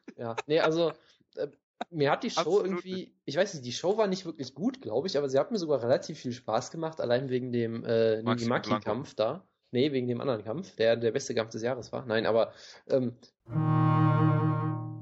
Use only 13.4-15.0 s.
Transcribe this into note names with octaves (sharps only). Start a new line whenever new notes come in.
A#2 D#3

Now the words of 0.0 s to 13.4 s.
ja. Nee, also äh, mir hat die Show Absolut irgendwie, ich weiß nicht, die Show war nicht wirklich gut, glaube ich, aber sie hat mir sogar relativ viel Spaß gemacht, allein wegen dem äh, Nigimaki-Kampf da. Nee, wegen dem anderen Kampf, der der beste Kampf des Jahres war. Nein, aber ähm,